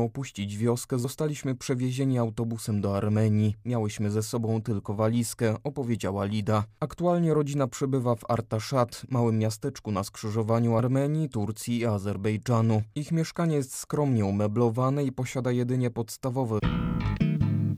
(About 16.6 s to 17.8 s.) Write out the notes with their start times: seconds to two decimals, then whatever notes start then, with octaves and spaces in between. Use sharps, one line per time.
16.62 D1 A#1 E3
17.02 G1 G#2
17.20 D#3 F#3 A3
17.40 G#2 D3 F3 A3